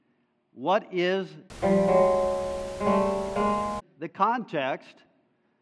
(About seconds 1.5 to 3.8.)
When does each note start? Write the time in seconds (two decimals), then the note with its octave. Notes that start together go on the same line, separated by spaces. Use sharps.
1.62 F3 G3
1.88 F#3 G#3
2.80 G#3
2.86 G3 A3
3.36 G#3 A#3